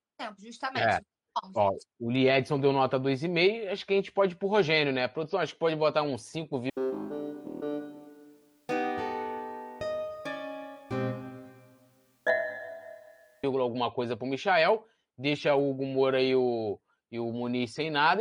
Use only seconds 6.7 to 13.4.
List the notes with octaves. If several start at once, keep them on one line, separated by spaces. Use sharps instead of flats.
C3
G#1
D3
D#1
D3
B3 D#4 G4
F#4 A4
D#5
C#4 D5
B2 G#3 C4 G4
D#5 E5 F#5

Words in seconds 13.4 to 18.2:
alguma coisa pro Michael. Deixa o Hugo Moura e o, e o Muniz sem nada.